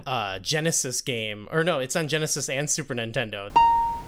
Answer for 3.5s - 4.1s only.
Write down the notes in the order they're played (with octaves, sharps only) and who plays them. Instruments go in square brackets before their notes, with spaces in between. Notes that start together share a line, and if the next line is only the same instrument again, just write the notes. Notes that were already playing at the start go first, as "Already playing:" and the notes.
[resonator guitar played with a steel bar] A#5